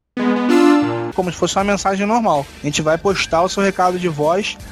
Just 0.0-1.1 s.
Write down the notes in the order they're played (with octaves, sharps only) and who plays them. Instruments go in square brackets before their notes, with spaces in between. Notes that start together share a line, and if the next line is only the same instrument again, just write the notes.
[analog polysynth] G#3 B3
B3
D4 F4 A5 E6
A#2